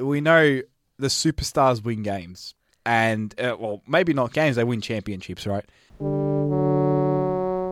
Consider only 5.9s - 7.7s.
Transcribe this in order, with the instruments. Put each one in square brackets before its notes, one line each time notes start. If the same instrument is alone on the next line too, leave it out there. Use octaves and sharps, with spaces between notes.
[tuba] D3 [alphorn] G3
[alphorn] F#3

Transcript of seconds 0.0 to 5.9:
We know the superstars win games, and uh, well, maybe not games. They win championships, right?